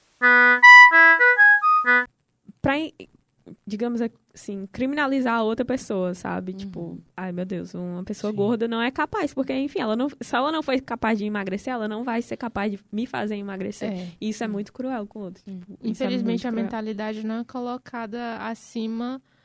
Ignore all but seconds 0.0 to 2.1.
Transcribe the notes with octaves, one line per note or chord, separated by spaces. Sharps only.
B3
B5
E4
B4
G#5
D#6
B3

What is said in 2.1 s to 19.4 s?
pra, digamos assim, criminalizar a outra pessoa, sabe? Tipo, ai meu Deus, uma pessoa Sim. gorda não é capaz, porque, enfim, ela não, se ela não foi capaz de emagrecer, ela não vai ser capaz de me fazer emagrecer. É. E isso é muito cruel com outros. Tipo, isso é Infelizmente, muito a cruel. mentalidade não é colocada acima